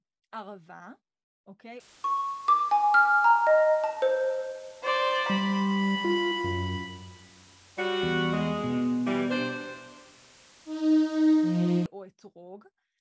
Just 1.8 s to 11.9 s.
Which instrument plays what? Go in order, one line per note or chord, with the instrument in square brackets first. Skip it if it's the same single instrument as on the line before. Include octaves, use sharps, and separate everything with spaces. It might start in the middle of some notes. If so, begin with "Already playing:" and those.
[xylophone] C#6
D6
G#5
F6
A#5
D#5
A5
C5
[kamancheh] C5 D5
[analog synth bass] G3 [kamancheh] B5
[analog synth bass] F4
F#2
[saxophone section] G3 F#4
[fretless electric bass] E2
[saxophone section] G#3
[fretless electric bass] B2
[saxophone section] E3 G3
D4 C5
[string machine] D#4
F3